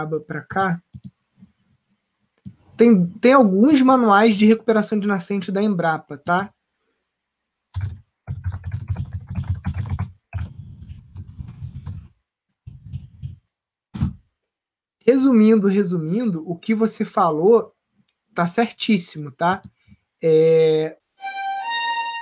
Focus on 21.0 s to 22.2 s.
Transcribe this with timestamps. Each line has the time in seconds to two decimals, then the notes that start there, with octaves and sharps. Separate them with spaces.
21.23 G5
21.64 A#5